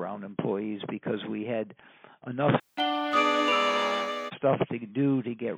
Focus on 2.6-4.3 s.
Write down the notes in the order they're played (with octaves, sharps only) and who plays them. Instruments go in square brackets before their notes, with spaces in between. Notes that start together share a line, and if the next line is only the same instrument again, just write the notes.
[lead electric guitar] D4 [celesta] F#5 G7
[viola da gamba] B3 D#4 G#4 [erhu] D5 [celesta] D#6 D7
[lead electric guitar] G#2 B4 [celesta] E6 D7 F7